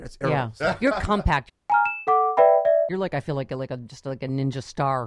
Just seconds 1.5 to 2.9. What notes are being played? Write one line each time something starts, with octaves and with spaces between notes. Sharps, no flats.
G#5 A#5 F6
E7
A4 F#5 D6
B4 D5 E5 G5 B5
D5 E5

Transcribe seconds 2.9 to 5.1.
You're like I feel like a, like a just like a ninja star.